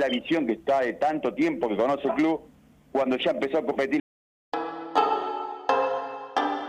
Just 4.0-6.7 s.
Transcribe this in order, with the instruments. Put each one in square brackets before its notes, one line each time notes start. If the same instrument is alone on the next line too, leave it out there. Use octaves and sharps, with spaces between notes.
[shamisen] E3
F#4 G#4 A4
C#3 C5
D4 G4